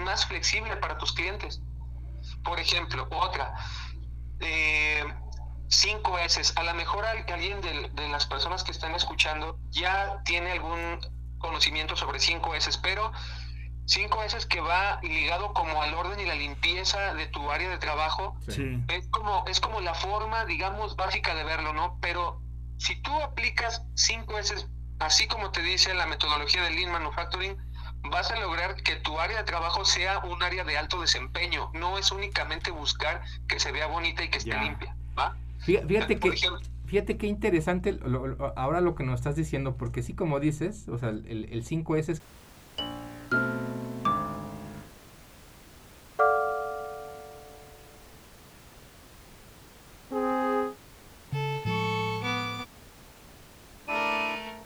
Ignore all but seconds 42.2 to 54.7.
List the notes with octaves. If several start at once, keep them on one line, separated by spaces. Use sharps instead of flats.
A#1 F#7
B2 A3 C4 F6
G#1 D2 D6
A4 D5 F5 F#5 D6 F6
C4 G#4
C#3 A4
A2 F3 G#3 A4 C#6
B3 D6
A3 D4 E4 A#4 D5 D#7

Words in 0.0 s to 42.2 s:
más flexible para tus clientes. Por ejemplo, otra, eh, cinco S. A lo mejor alguien de, de, las personas que están escuchando ya tiene algún conocimiento sobre cinco S, pero cinco S que va ligado como al orden y la limpieza de tu área de trabajo. Es como es como la forma, digamos, básica de verlo, ¿no? Pero si tú aplicas cinco S así como te dice la metodología de Lean Manufacturing, vas a lograr que tu área de trabajo sea un área de alto desempeño. No es únicamente buscar que se vea bonita y que esté limpia. ¿va? Fíjate, que, fíjate qué interesante ahora lo que nos estás diciendo, porque sí, como dices, o sea, el, el 5S